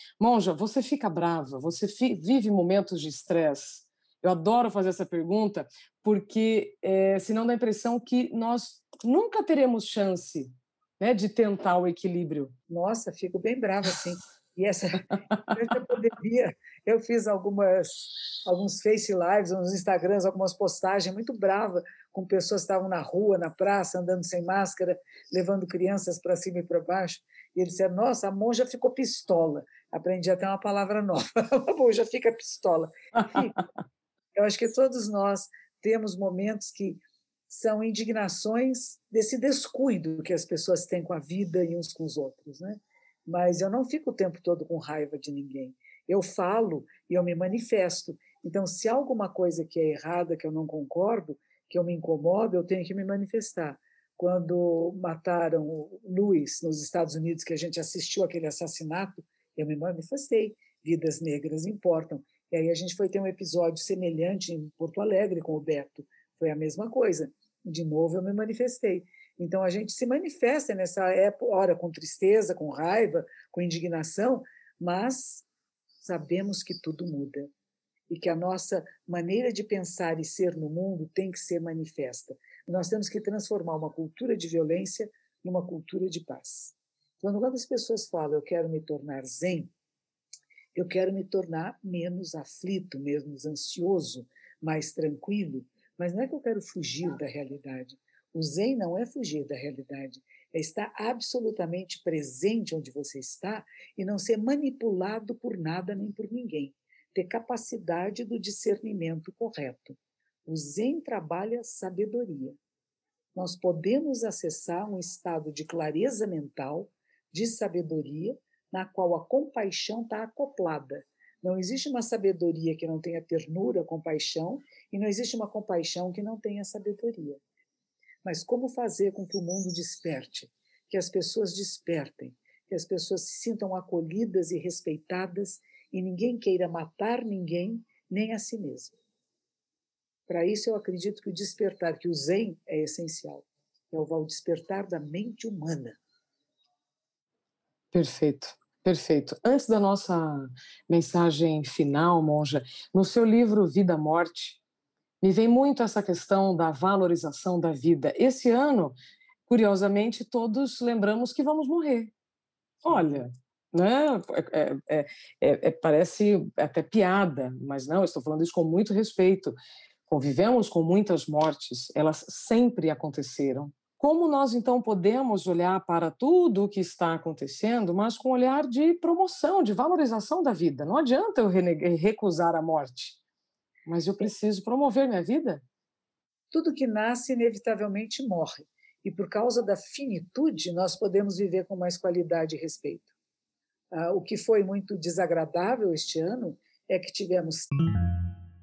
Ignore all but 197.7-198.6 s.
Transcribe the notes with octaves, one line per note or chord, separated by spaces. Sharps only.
C#3
E3
G#2
F2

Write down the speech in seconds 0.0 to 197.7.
Monja, você fica brava, você fi, vive momentos de estresse, eu adoro fazer essa pergunta, porque é, senão dá a impressão que nós nunca teremos chance né, de tentar o equilíbrio. Nossa, fico bem brava assim. E essa eu fiz algumas alguns Face Lives, uns Instagrams, algumas postagens muito brava com pessoas que estavam na rua, na praça, andando sem máscara, levando crianças para cima e para baixo. E eles disseram: Nossa, a monja ficou pistola. Aprendi até uma palavra nova. a monja fica pistola. Fica. Eu acho que todos nós temos momentos que são indignações desse descuido que as pessoas têm com a vida e uns com os outros, né? Mas eu não fico o tempo todo com raiva de ninguém. Eu falo e eu me manifesto. Então, se há alguma coisa que é errada, que eu não concordo, que eu me incomodo, eu tenho que me manifestar. Quando mataram o Luiz nos Estados Unidos, que a gente assistiu aquele assassinato, eu me manifestei. Vidas negras importam. E aí a gente foi ter um episódio semelhante em Porto Alegre com o Beto. Foi a mesma coisa de novo eu me manifestei. Então a gente se manifesta nessa época, hora com tristeza, com raiva, com indignação, mas sabemos que tudo muda e que a nossa maneira de pensar e ser no mundo tem que ser manifesta. Nós temos que transformar uma cultura de violência numa cultura de paz. Quando as pessoas falam eu quero me tornar zen, eu quero me tornar menos aflito, menos ansioso, mais tranquilo, mas não é que eu quero fugir da realidade. O Zen não é fugir da realidade, é estar absolutamente presente onde você está e não ser manipulado por nada nem por ninguém. Ter capacidade do discernimento correto. O Zen trabalha sabedoria. Nós podemos acessar um estado de clareza mental, de sabedoria, na qual a compaixão está acoplada não existe uma sabedoria que não tenha ternura, compaixão, e não existe uma compaixão que não tenha sabedoria. Mas como fazer com que o mundo desperte, que as pessoas despertem, que as pessoas se sintam acolhidas e respeitadas e ninguém queira matar ninguém, nem a si mesmo. Para isso, eu acredito que o despertar, que o Zen é essencial. É o despertar da mente humana. Perfeito. Perfeito. Antes da nossa mensagem final, Monja, no seu livro Vida Morte, me vem muito essa questão da valorização da vida. Esse ano, curiosamente, todos lembramos que vamos morrer. Olha, né? É, é, é, é, parece até piada, mas não, estou falando isso com muito respeito. Convivemos com muitas mortes, elas sempre aconteceram. Como nós então podemos olhar para tudo o que está acontecendo, mas com um olhar de promoção, de valorização da vida? Não adianta eu recusar a morte, mas eu preciso promover minha vida. Tudo que nasce inevitavelmente morre, e por causa da finitude nós podemos viver com mais qualidade e respeito. Ah, o que foi muito desagradável este ano é que tivemos